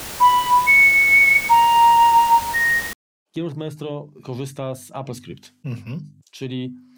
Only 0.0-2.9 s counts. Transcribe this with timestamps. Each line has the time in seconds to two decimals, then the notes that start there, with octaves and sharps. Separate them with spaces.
0.20 B5
0.67 C#7
1.49 A#5
2.54 A#6